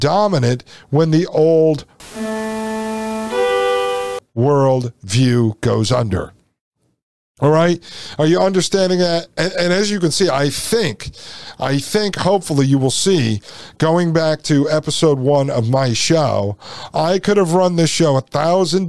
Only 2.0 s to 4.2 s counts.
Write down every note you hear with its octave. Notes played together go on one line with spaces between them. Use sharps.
A3
G4 B4